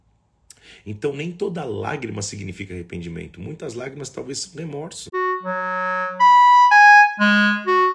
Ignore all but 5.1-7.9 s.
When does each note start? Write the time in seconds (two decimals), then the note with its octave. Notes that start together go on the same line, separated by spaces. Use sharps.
5.14 F#4
5.43 F#3
6.20 B5
6.71 G#5
7.20 G#3
7.67 F#4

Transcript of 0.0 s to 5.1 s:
Então, nem toda lágrima significa arrependimento. Muitas lágrimas talvez são remorso.